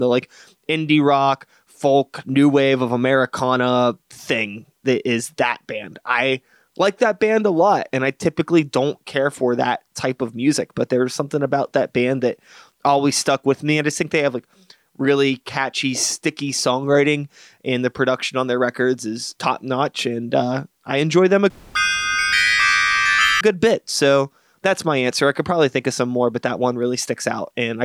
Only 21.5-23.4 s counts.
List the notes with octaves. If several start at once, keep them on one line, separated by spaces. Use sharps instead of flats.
D#6 F#6 G6 C7 D#7
C#7
F#6 G#6 A#6 B6 D7 G7
D6 G6 C7
G#6 A6
D#6 E6 C7 C#7 E7 G7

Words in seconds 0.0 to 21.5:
The like indie rock, folk, new wave of Americana thing that is that band. I like that band a lot, and I typically don't care for that type of music, but there's something about that band that always stuck with me. I just think they have like really catchy, sticky songwriting, and the production on their records is top notch, and uh, I enjoy them a